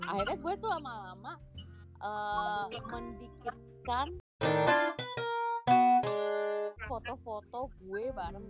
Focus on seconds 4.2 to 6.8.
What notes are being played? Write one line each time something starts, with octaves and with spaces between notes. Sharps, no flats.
A2 D#3 D4
D4 E4 F4 A5
B4
A#4
B3 F#4
G#3 D4